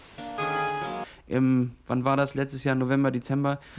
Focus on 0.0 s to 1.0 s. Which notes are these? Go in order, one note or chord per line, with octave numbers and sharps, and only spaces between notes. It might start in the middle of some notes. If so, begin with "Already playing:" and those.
A#3 D4
D3 D#3 C#4 G#4
D5 B5
F#3 G#3 A#3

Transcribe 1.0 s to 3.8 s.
im, wann war das? Letztes Jahr, November, Dezember,